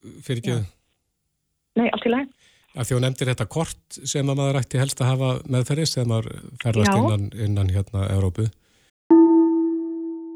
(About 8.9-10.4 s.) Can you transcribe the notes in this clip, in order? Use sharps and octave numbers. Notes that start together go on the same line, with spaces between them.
E4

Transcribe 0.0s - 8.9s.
fyrir ekki... Nei, allt í læg. Að þú nefndir þetta kort sem að maður ætti helst að hafa meðferðis þegar maður ferðast innan, innan hérna Evrópu.